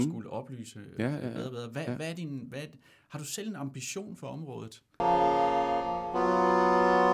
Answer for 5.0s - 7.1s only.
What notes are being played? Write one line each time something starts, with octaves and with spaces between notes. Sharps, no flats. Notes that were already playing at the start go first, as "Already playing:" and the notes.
Already playing: C#3 F3 A#3
F#3 B3 F4